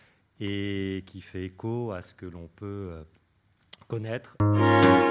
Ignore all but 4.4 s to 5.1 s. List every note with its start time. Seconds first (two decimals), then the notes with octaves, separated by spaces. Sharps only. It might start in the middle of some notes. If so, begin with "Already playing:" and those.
Already playing: G#2
4.55 C#4 F4 A#4
4.82 F#2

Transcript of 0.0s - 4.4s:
et qui fait écho à ce que l'on peut connaître